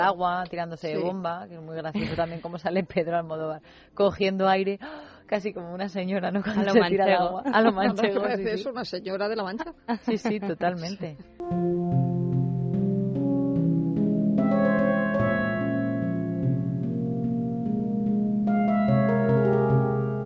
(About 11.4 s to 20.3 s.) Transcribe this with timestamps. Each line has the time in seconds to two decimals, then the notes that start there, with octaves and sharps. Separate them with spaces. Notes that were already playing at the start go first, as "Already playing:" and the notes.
Already playing: F4
11.51 F3
11.92 C3
12.33 C3
12.74 G3
13.15 C#4
13.56 E3
13.96 G#3
14.38 C4 E5
14.51 C#5
14.65 C5
14.79 C4 C#5
15.14 C#5
15.20 A#2 E5
15.61 C#4
16.02 F3
16.43 C3
16.83 A#3
17.24 A#3
17.66 G#3
18.06 G#3
18.47 G#3 F5
18.68 E5
18.88 C3 C#5
19.09 A#4
19.29 C3 A#4
19.37 G#4
19.45 G4
19.53 G#4
19.70 C3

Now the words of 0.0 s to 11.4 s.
al agua, tirándose de bomba, que es muy gracioso también como sale Pedro Almodóvar, cogiendo aire, ¡ah! casi como una señora, ¿no? Cuando A lo se tira al agua. A lo ¿no te manchego, parece sí, una señora de la mancha? Sí, sí, totalmente.